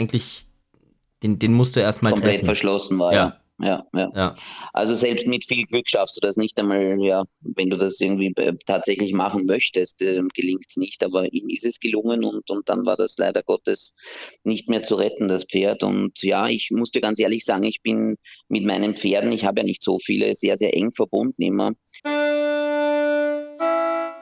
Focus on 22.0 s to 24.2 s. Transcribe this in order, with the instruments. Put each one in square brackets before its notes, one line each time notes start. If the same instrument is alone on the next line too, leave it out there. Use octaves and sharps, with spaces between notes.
[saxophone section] D4
C#4 E4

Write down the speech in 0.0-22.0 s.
eigentlich, den, den musste erst mal Komplett treffen. verschlossen war, ja ja, ja, ja. Also selbst mit viel Glück schaffst du das nicht einmal, ja, wenn du das irgendwie tatsächlich machen möchtest, äh, gelingt es nicht, aber ihm ist es gelungen und, und dann war das leider Gottes nicht mehr zu retten, das Pferd. Und ja, ich musste ganz ehrlich sagen, ich bin mit meinen Pferden, ich habe ja nicht so viele, sehr, sehr eng verbunden immer.